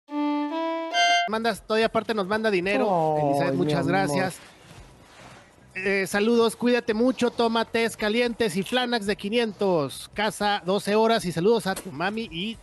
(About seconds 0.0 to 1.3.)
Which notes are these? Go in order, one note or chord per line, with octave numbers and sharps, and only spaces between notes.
D4
E4
F5 G6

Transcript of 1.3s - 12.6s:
manda, todavía aparte nos manda dinero. Elizabeth, muchas gracias. Eh, saludos, cuídate mucho, toma tés calientes y flanax de 500, casa 12 horas y saludos a tu mami y